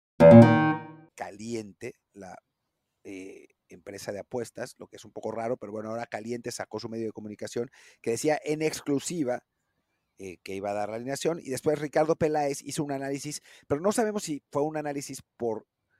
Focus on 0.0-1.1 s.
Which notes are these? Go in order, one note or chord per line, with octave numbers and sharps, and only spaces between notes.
E2
A#2
D#3